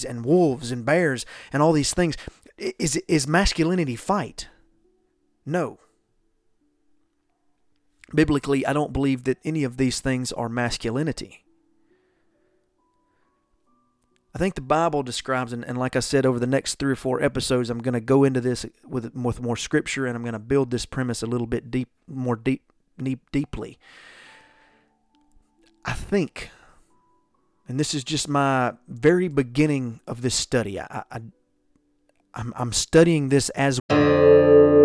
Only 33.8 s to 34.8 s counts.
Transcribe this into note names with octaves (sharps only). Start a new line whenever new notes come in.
F2 D3